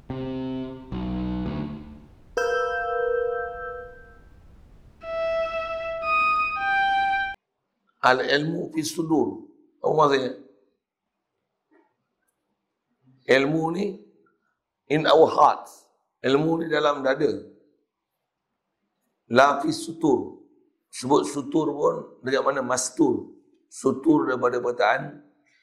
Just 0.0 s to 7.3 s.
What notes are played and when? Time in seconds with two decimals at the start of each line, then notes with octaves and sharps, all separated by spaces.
0.10 C3
0.92 B1
1.46 D2
2.37 A#4 B4 F5 E6 G6
5.06 E5
6.04 D#6
6.59 G5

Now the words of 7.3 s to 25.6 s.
Al ilmu fi sudur. Apa maksudnya? Ilmu ni in our hearts. Ilmu ni dalam dada. La fi sutur. Sebut sutur pun dekat mana? Mastur sutur daripada perkataan